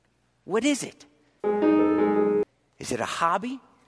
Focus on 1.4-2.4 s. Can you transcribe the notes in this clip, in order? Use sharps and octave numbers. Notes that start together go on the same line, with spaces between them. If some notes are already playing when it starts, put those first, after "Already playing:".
G#3
D#4
A4
G#3
G#3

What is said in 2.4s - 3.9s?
Is it a hobby?